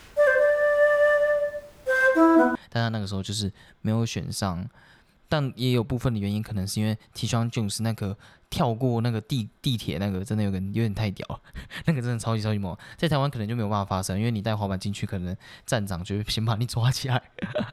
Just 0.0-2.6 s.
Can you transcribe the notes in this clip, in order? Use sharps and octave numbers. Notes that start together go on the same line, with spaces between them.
D5
C5
D5
C5
E4
B3